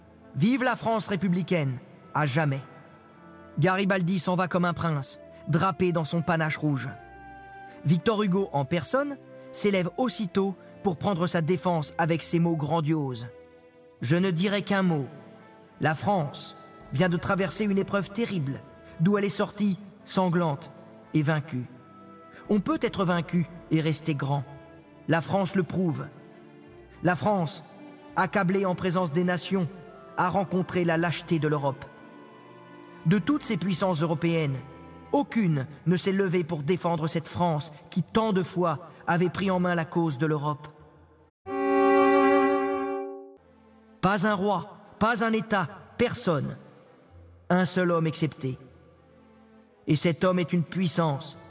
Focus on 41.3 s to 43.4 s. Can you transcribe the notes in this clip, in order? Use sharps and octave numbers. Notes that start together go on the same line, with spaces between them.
C#4 G4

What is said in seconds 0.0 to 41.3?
Vive la France républicaine, à jamais. Garibaldi s'en va comme un prince, drapé dans son panache rouge. Victor Hugo en personne s'élève aussitôt pour prendre sa défense avec ces mots grandioses. Je ne dirai qu'un mot. La France vient de traverser une épreuve terrible, d'où elle est sortie sanglante et vaincue. On peut être vaincu et rester grand. La France le prouve. La France, accablée en présence des nations, a rencontré la lâcheté de l'Europe. De toutes ces puissances européennes, aucune ne s'est levée pour défendre cette France qui tant de fois avait pris en main la cause de l'Europe.